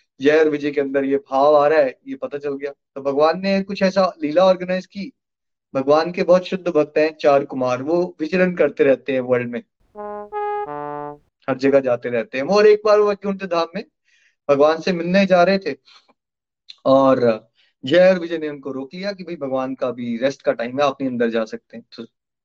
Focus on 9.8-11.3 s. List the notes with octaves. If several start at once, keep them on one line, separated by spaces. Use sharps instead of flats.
G#3
G#4
D3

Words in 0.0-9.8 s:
जय और विजय के अंदर ये भाव आ रहा है, ये पता चल गया। तो भगवान ने कुछ ऐसा लीला ऑर्गेनाइज की। भगवान के बहुत शुद्ध भक्त हैं, चार कुमार। वो विचरण करते रहते हैं वर्ल्ड में,